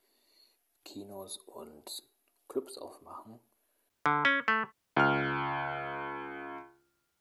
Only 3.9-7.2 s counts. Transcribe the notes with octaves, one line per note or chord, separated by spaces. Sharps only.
D3
C#4
A3
C#2 F6